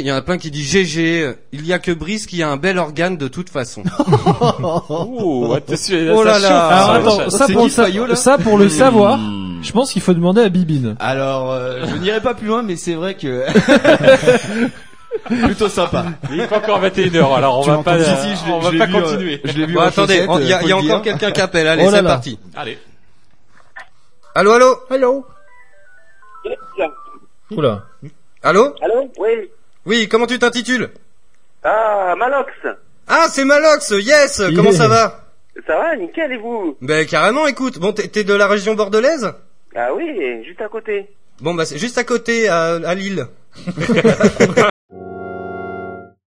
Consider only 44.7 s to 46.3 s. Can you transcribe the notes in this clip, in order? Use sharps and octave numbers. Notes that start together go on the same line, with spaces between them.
F#2 A2 F#4 G4 F5